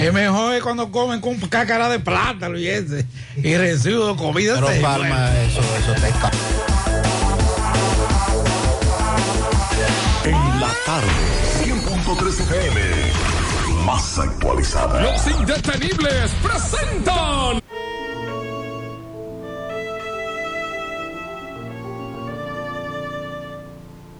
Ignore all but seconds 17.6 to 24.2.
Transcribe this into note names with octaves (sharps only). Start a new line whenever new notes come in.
A3 A#4
E4
C#4
A#2
A3 C#5
E4
C#4
A#2
E3
E4
A3
F2
E3 D5
E4
A3 E5
F2
A3 E5
G4
D4
E3
A3
G4
D4
E3
F3 E5
G4
C#4
A#2
F3 C#5
G4
C#4
A#2
D3 D5
F2
F3
F2
D3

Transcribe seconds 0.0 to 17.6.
Es mejor es cuando comen con cácara de plátano y ese. Y residuo de comida. Pero Palma, eso, eso te. En la tarde, 100.3 FM. Más actualizada. Los indetenibles presentan.